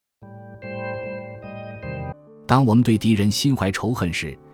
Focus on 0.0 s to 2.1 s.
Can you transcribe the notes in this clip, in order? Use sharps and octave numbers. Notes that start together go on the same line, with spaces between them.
A2 G3
A2 G3 C5
A2 G3
A2 G3 D#5
E2 C3 D#3 G3 C5